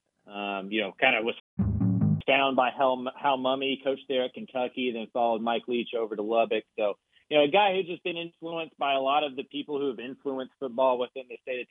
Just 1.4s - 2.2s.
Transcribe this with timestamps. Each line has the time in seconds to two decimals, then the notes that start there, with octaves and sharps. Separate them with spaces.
1.59 D#2 G#2 G3
1.80 A2 F#3 C#4
2.01 G#2 D#3 G#3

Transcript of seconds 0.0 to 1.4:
Um, you know, kind of was